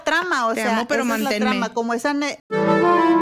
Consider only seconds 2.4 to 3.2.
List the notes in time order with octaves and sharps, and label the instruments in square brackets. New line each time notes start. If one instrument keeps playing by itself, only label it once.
[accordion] A2 E3 G3 A4
A4
F4
E4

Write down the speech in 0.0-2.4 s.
trama, o Te sea, amo, pero esa es la trama, como esa ne-